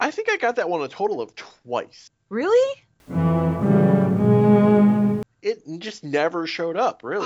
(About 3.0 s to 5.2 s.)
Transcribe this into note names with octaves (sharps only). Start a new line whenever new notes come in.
F2 E3
A2 C#3 E3 F#3 G3
G#1 B2 G#3